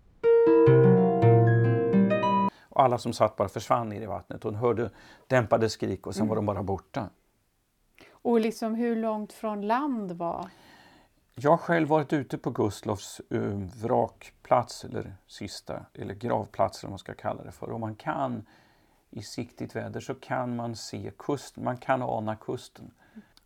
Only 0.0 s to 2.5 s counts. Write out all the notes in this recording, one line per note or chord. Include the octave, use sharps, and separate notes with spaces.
A#4
E4
C3
F#3
F5
A#2
G#6
C4
G3
D#5
B5